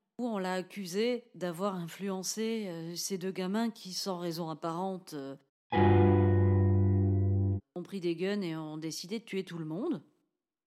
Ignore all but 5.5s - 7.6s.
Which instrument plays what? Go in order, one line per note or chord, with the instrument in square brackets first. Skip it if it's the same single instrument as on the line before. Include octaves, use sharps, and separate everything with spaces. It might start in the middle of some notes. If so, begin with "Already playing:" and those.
[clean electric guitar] G2 F4 F#4 B4 G#5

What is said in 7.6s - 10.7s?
ont pris des guns et ont décidé de tuer tout le monde.